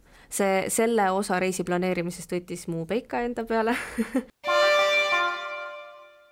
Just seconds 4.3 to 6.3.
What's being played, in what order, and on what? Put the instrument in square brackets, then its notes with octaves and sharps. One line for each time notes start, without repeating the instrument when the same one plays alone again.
[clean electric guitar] F4 [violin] D5
[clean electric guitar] G4
G4
F4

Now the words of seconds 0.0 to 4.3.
see, selle osa reisi planeerimisest võttis mu Peika enda peale